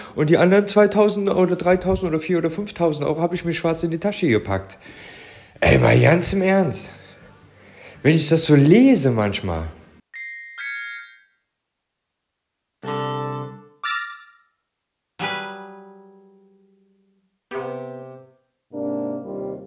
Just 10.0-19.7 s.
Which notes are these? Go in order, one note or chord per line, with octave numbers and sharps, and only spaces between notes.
A#6 C7
F6 G6 G#6 B6 C#7
C2 D3 A4
D6 E6 F6 A6 A#6
F#3 G3 G#4 B4
C3 B3 G4
G#2 C3 A#3 D4
D#2 C3 G3 F4